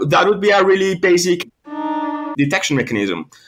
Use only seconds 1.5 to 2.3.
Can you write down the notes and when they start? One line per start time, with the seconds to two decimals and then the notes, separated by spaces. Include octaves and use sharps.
1.67 D4 D#4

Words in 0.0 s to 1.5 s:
that would be a really basic